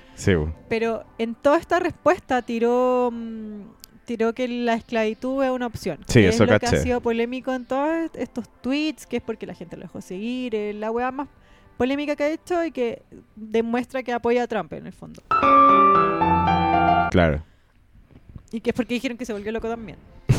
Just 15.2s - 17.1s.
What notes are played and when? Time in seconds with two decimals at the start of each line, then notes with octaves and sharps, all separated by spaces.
15.31 E6
15.43 C#4 D6
15.69 G3 D6
15.95 E3 E6
16.21 F2 A5
16.47 E3 G5
16.73 F2 F5
16.88 F5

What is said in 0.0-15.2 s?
Pero en toda esta respuesta tiró mm, tiró que la esclavitud es una opción. Sí, que eso es lo que caché. ha sido polémico en todos estos tweets, que es porque la gente lo dejó seguir, eh, la weá más polémica que ha hecho y que demuestra que apoya a Trump en el fondo.